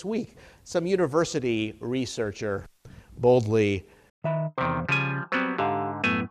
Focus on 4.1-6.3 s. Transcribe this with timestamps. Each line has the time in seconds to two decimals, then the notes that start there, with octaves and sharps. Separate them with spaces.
4.24 D#3 E5 B5
4.58 E2 C3 D#3 C5
4.89 C#3 F3 G3 G#5
5.32 F#3 G3 B3 C4 C5
5.58 G#2 D3 G4 F5
6.04 F#2 A2 A3 B3 G#5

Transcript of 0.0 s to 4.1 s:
week some university researcher boldly